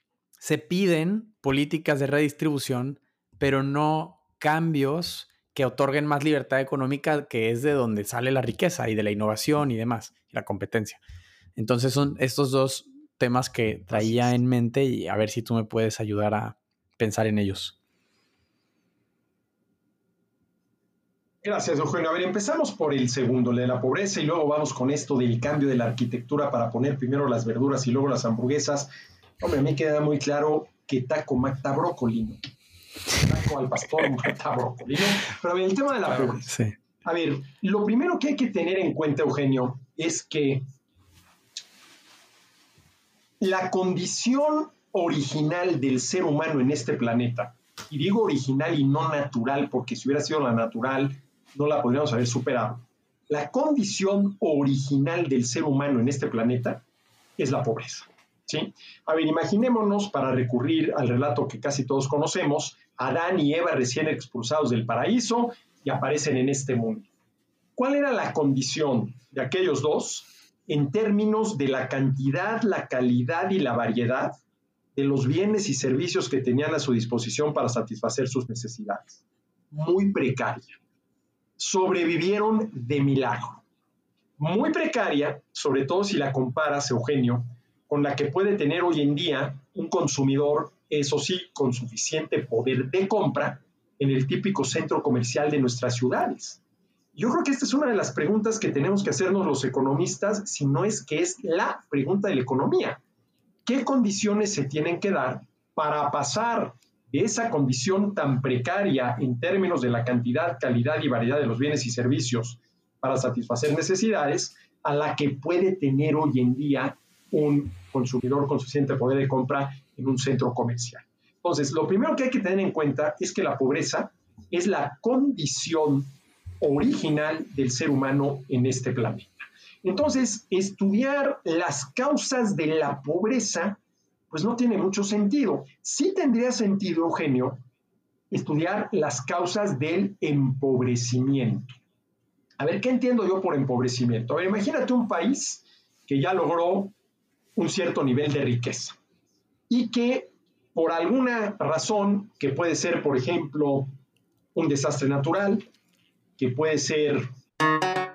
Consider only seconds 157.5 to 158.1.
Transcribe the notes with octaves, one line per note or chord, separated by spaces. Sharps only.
D#3
F#3
F#3